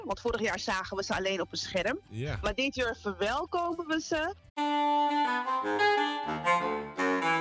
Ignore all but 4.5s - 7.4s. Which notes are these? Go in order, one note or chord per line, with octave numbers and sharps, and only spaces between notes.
D4
D4
B3
C4
G#2
G#4
D4
D#2
F3
D2
F#2
E3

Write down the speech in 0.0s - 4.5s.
Want vorig jaar zagen we ze alleen op een scherm. Ja. Maar dit jaar verwelkomen we ze.